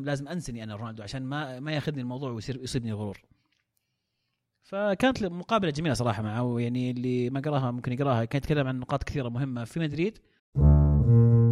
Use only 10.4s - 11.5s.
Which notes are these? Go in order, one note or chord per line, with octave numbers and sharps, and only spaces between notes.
D2
A#2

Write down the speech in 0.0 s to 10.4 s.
لازم انسى اني أنا رونالدو عشان ما ما يأخذني الموضوع ويصير يصيبني غرور. فكانت مقابلة جميلة صراحة معه يعني اللي ما قراها ممكن يقراها. كان يتكلم عن نقاط كثيرة مهمة في مدريد